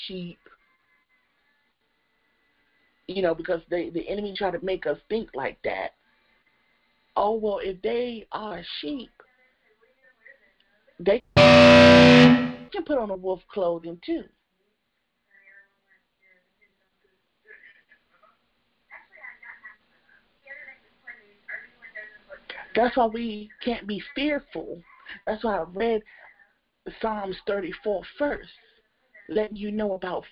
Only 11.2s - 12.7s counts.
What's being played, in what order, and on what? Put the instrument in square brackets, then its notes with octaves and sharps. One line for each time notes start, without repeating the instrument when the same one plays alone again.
[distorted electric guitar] B3 D5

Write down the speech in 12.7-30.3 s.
can put on a wolf clothing too. That's why we can't be fearful. That's why I read Psalms 34 first, letting you know about